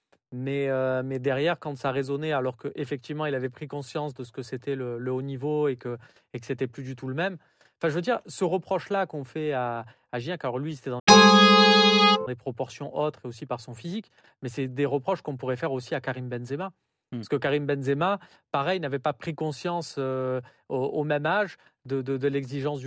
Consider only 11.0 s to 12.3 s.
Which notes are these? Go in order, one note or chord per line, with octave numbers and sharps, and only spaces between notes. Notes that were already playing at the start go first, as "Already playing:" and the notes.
G3 G#3 G#4 A4 C5 F#5 G#5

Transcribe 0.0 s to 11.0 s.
Mais, euh, mais derrière, quand ça résonnait, alors qu'effectivement, il avait pris conscience de ce que c'était le, haut niveau et que, et que c'était plus du tout le même. Enfin, je veux dire, ce reproche-là qu'on fait à, à Gignac, alors lui, c'était dans